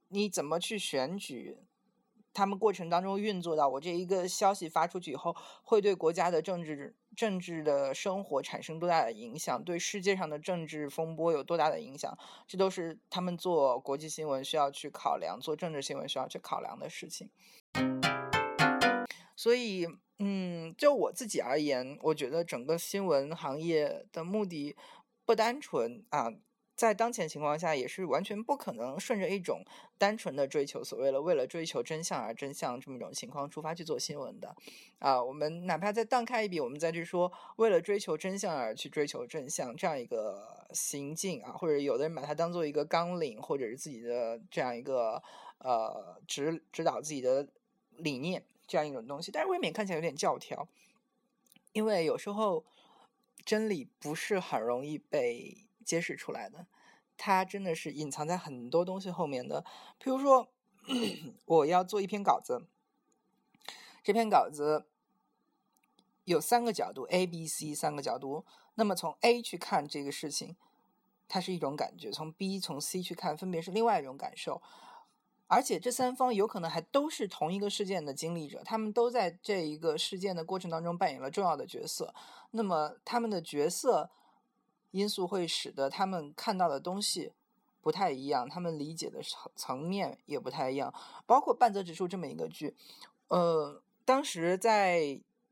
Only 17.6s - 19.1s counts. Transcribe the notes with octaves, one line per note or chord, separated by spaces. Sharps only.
C3 C4 D#4
E4 G4 G#4 D5 F5
D4 A4 C5
C4 D4 F4 F#4 G#4
G3 B3 F4 A#4 B4 F5